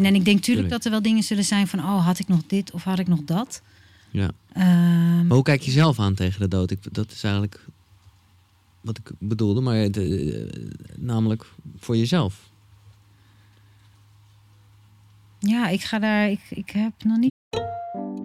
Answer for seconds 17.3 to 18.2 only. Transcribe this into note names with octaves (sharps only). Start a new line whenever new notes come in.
A4 A#4 F5
G3 B3 D4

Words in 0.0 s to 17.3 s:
En ik denk natuurlijk dat er wel dingen zullen zijn van... oh, had ik nog dit of had ik nog dat? Ja. Um, maar hoe kijk je zelf aan tegen de dood? Ik, dat is eigenlijk wat ik bedoelde. Maar de, namelijk voor jezelf. Ja, ik ga daar. Ik, ik heb nog niet.